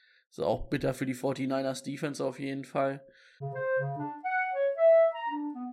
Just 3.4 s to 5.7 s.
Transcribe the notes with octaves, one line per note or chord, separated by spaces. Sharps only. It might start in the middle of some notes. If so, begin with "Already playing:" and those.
C#3
C5
C#3
D4
F#5
C#5
E5
A#5
D4
B3